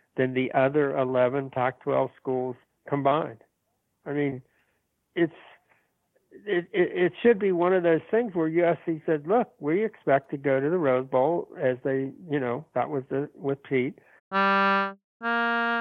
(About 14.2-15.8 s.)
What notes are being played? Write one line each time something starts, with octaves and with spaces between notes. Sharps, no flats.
G3
A#3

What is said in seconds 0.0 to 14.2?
than the other 11 Pac 12 schools combined. I mean, it's. It, it, it should be one of those things where USC said, "Look, we expect to go to the Rose Bowl as they, you know, that was the with Pete.